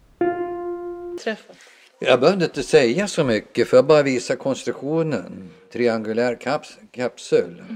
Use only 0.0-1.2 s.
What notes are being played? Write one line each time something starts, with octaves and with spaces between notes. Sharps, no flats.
F4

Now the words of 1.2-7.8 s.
träffat. Jag behövde inte säga så mycket för jag bara visa konstruktionen. Triangulär kaps kapsel.